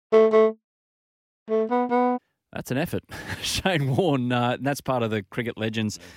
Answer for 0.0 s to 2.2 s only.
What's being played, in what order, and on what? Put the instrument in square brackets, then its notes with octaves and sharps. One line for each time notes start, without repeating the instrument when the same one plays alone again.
[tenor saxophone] A3
A3
A3
B3
B3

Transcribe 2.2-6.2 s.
That's an effort. Shane Warne, uh, that's part of the Cricket Legends